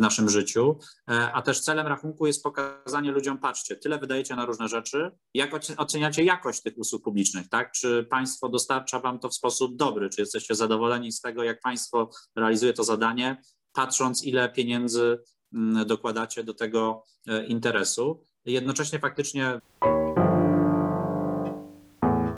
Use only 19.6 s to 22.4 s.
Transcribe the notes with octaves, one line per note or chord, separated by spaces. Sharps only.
D#2 C#5 B5
G1 G2 D3 D#3 F3
E2 A2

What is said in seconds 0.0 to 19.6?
naszym życiu, e, a też celem rachunku jest pokazanie ludziom, patrzcie, tyle wydajecie na różne rzeczy, jak oceniacie jakość tych usług publicznych, tak? Czy państwo dostarcza wam to w sposób dobry, czy jesteście zadowoleni z tego, jak państwo realizuje to zadanie, patrząc ile pieniędzy dokładacie do tego e, interesu. Jednocześnie faktycznie